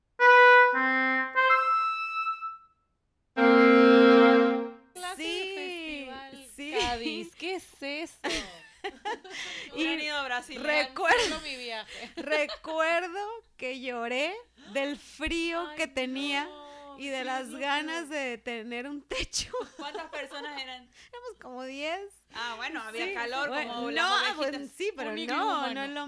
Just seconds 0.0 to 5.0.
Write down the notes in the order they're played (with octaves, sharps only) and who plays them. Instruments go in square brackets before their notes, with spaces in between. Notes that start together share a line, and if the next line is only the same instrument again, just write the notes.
[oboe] B4
C4
C5
E6
[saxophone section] A#3 C4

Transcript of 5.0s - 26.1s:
clase Sí, festival sí. Cádiz? ¿Qué es eso? Hubieran ido a Brasil. Recuerdo- mi viaje. Recuerdo que lloré del frío Ay, que tenía no, y de las ganas de tener un techo. ¿Cuántas personas eran? Éramos como 10. Ah, bueno, había Sí, calor bueno, como no, pues, sí, pero no, no es lo